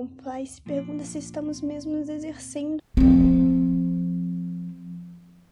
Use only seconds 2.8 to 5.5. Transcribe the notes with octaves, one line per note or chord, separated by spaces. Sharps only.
F3 C4